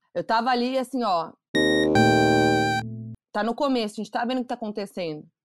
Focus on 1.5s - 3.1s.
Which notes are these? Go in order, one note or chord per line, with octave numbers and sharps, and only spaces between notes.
D#2 C4 A#6
A#2 A3 G5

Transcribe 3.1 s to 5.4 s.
tá no começo, a gente tá vendo o que tá acontecendo.